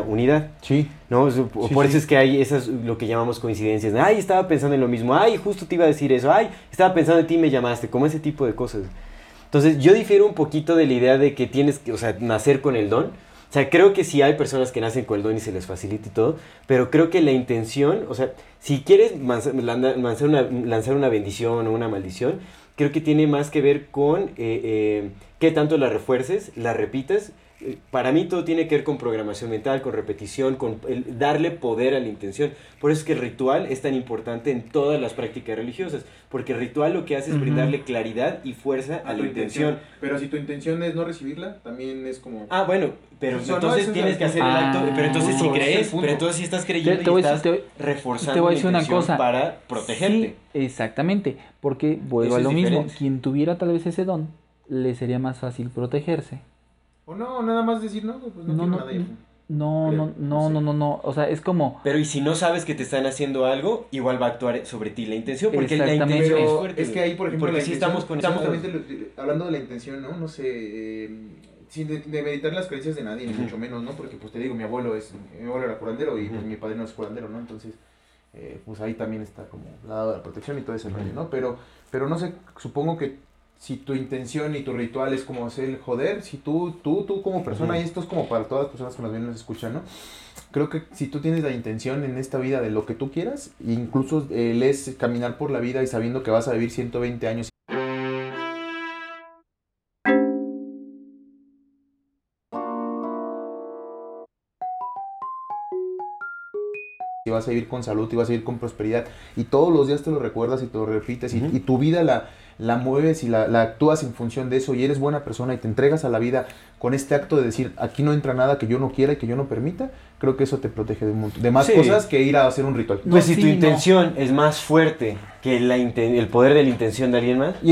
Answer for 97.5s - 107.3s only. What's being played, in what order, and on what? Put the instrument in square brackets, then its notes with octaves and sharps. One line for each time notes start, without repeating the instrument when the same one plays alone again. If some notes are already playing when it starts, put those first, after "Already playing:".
[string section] C3
E4
[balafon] A3 C#4 D4 G4 C5
[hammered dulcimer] A#3 D4 F4 F#4
E4
[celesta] F#5
B5
G5
C6
G#5
F#4
G#5
F6
G#4
D#7
F#5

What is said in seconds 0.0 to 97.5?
unidad. Sí. ¿no? Sí, por sí. eso es que hay esas, lo que llamamos coincidencias. Ay, estaba pensando en lo mismo. Ay, justo te iba a decir eso. Ay, estaba pensando en ti y me llamaste. Como ese tipo de cosas. Entonces, yo difiero un poquito de la idea de que tienes que, o sea, nacer con el don. O sea, creo que sí hay personas que nacen con el don y se les facilita y todo, pero creo que la intención, o sea, si quieres lanzar una, lanzar una bendición o una maldición, creo que tiene más que ver con eh, eh, qué tanto la refuerces, la repitas. Para mí todo tiene que ver con programación mental, con repetición, con el darle poder a la intención. Por eso es que el ritual es tan importante en todas las prácticas religiosas, porque el ritual lo que hace es brindarle claridad y fuerza a, A la intención. Pero si tu intención es no recibirla, también es como... Ah, bueno, pero Eso entonces tienes que hacer el Ah, acto. Pero entonces si crees, pero entonces si estás creyendo Te- te voy y a estás reforzando te voy a decir una cosa. para protegerte. Sí, exactamente. Porque vuelvo Eso a lo mismo. diferente. Quien tuviera tal vez ese don, le sería más fácil protegerse. O no, nada más decir, no, pues no, No, quiero no, nada. y- No, Creo, no, no no, no, no, no. O sea, es como. Pero y si no sabes que te están haciendo algo, igual va a actuar sobre ti la intención, porque la intención es fuerte. es que ahí, por ejemplo, porque sí estamos con estamos justamente lo- hablando de la intención, ¿no? No sé, eh, sin de, de meditar las creencias de nadie, ni mucho menos, ¿no? Porque, pues te digo, mi abuelo es, mi abuelo era curandero y pues mi padre no es curandero, ¿no? Entonces, eh, pues ahí también está como la dado de la protección y todo ese rollo, ¿no? Pero, pero no sé, supongo que si tu intención y tu ritual es como hacer el joder, si tú, tú, tú como persona, y esto es como para todas las personas que nos ven y nos escuchan, ¿no? Creo que si tú tienes la intención en esta vida de lo que tú quieras, incluso el es caminar por la vida y sabiendo que vas a vivir 120 años